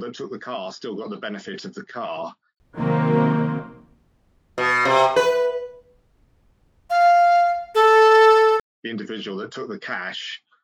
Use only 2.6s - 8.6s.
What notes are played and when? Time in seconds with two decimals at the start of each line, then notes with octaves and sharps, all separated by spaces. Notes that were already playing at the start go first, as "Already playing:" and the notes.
2.77 C3 D#3 F#3 A#3 C4
4.58 B2
4.85 C3
5.16 B4
6.90 F5
7.75 A4